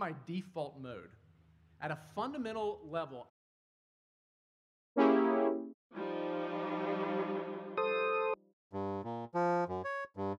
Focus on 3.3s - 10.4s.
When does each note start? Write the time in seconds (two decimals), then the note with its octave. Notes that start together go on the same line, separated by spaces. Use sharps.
4.96 A#3 C#4 E4 G4 G#4
5.95 F3 G3 D#4
7.77 A4 C5 D#6
8.73 G2
9.04 A#2
9.34 F3
9.68 F#2
9.84 C#5
10.17 G2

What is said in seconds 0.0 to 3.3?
my default mode. At a fundamental level,